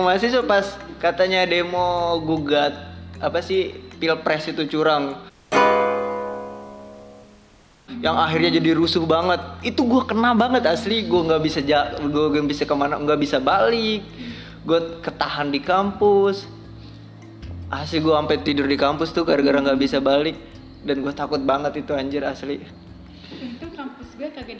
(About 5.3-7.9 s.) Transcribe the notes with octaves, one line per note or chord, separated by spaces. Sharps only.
G#2 G#3 C#4 F4 G4 B4